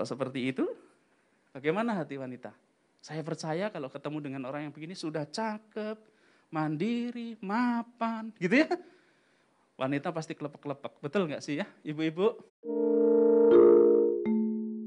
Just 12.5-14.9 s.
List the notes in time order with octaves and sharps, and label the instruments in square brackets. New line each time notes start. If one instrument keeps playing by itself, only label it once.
[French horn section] A3 D4 A#4
[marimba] F4 G#4
A3